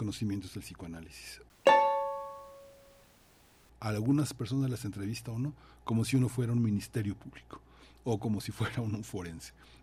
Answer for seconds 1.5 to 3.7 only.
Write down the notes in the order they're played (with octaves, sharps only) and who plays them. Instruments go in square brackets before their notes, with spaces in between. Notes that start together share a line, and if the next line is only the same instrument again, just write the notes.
[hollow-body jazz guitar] C#5 A5